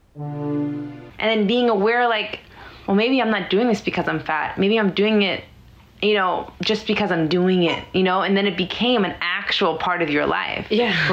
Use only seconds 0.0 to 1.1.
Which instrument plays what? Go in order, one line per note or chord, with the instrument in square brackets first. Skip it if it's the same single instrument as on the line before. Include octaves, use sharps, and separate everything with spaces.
[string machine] B2 B3 D4 F4 [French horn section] D3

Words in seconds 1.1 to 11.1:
and then being aware like well maybe i'm not doing this because i'm fat maybe i'm doing it you know just because i'm doing it you know and then it became an actual part of your life Yeah.